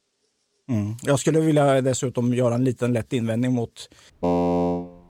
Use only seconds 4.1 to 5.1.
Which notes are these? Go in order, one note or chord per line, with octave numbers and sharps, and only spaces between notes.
F2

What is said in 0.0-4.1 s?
Mm. Jag skulle vilja dessutom göra en liten lätt invändning mot